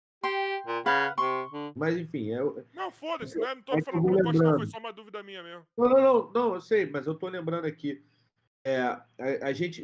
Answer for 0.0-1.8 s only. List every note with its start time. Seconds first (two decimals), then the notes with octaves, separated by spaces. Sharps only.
0.24 G4 G5 C6
0.67 A#2
0.86 C#3 B4 F5 F#5
1.18 C3 C6 C#6
1.51 D3